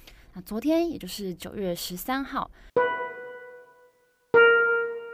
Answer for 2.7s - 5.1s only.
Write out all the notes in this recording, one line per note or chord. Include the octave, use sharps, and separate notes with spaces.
B4
A#4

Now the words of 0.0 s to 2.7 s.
那昨天，也就是九月十三号，